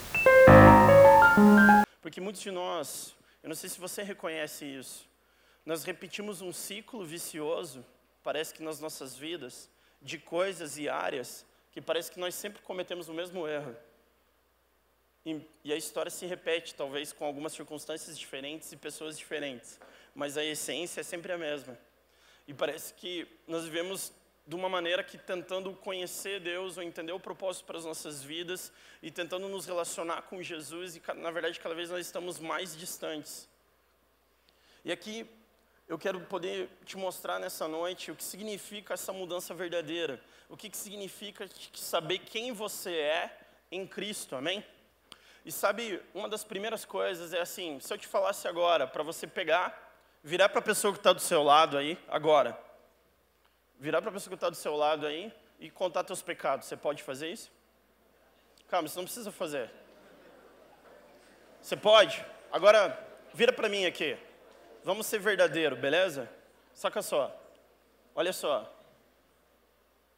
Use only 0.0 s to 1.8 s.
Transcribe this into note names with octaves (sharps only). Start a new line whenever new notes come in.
E7
C5
G#1
A#5
C#5
A5
F6
G#3
G6
G#5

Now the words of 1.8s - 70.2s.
Porque muitos de nós, eu não sei se você reconhece isso, nós repetimos um ciclo vicioso, parece que nas nossas vidas, de coisas e áreas que parece que nós sempre cometemos o mesmo erro. E, e, a história se repete, talvez com algumas circunstâncias diferentes e pessoas diferentes, mas a essência é sempre a mesma. E parece que nós vivemos de uma maneira que tentando conhecer Deus ou entender o propósito para as nossas vidas e tentando nos relacionar com Jesus e na verdade cada vez nós estamos mais distantes. E aqui eu quero poder te mostrar nessa noite o que significa essa mudança verdadeira, o que, que significa saber quem você é em Cristo, amém? E sabe, uma das primeiras coisas é assim: se eu te falasse agora para você pegar, virar para a pessoa que está do seu lado aí, agora, virar para a pessoa que está do seu lado aí e contar teus pecados. Você pode fazer isso? Calma, você não precisa fazer. Você pode? Agora, vira para mim aqui. Vamos ser verdadeiro, beleza? Saca só. Olha só.